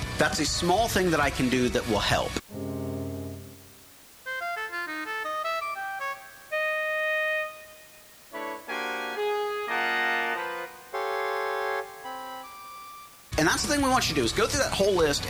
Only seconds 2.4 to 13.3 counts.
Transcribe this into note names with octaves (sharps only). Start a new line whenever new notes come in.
F#2 C3 G#3
C5
F5
A4
F4
D#4
A4
D#5
E5
D6
G5
C#5
D#5
A3 D4 E4 B4 C#5
A#3 D4 F#4 G4 C5 G#5
G#4
F#2 A#3 F4 D#5 F#5 A5
F3 B4
G4 A4 C#5 F5 G#5 C6
C4 B5
D6